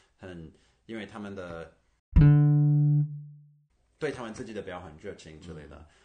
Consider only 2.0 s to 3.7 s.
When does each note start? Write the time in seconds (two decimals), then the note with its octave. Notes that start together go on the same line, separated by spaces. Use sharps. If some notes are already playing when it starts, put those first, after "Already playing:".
2.16 D#3
2.21 D3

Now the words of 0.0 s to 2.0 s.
很，因为他们的